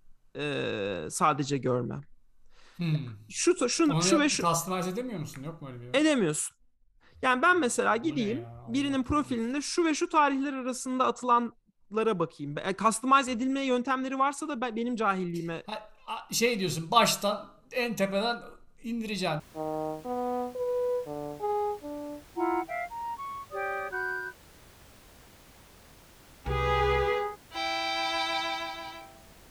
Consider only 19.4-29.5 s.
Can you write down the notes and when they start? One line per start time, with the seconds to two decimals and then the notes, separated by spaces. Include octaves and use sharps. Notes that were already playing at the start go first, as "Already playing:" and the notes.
19.56 D#3
20.05 B3
20.55 B4
21.06 D3
21.40 G#4
21.82 D4
22.35 E4 F4 F#5 A#5
22.66 E5 F5 G5
22.90 A#5
23.18 C#6
23.51 G4 C#5 D5 D#6
23.91 F#4 B5 F#6 G6
26.46 C2 G4 G#4 B4
27.53 E4 G5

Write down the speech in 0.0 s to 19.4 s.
e, sadece görmem. Hmm. Şu şu Onu şu ve şu customize edemiyor musun? Yok mu öyle bir edemiyorsun. Yani ben mesela gideyim birinin profilinde şu ve şu tarihler arasında atılanlara bakayım. E, Customize edilme yöntemleri varsa da ben, benim cahilliğime Ha, şey diyorsun baştan en tepeden indireceksin